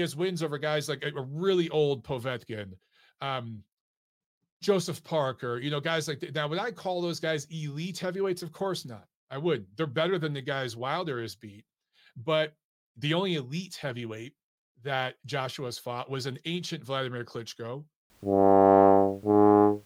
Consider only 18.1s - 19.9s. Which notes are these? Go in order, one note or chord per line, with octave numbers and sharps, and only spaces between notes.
G2
G#2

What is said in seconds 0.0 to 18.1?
has wins over guys like a really old Povetkin, um, Joseph Parker, you know, guys like that. Now, would I call those guys elite heavyweights? Of course not. I would. They're better than the guys Wilder has beat. But the only elite heavyweight that Joshua's fought was an ancient Vladimir Klitschko,